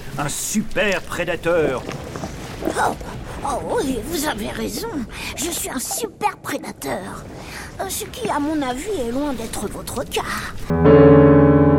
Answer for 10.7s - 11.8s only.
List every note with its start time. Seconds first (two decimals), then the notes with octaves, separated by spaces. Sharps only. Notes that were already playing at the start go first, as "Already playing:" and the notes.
Already playing: E2
10.85 D3 A3 C#4